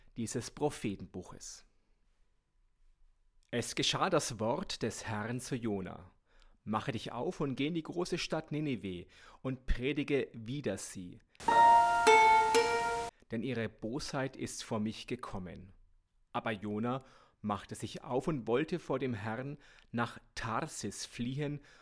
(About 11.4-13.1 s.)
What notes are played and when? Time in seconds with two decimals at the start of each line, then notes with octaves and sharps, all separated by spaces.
11.48 F5 A#5
12.07 A4
12.54 A#4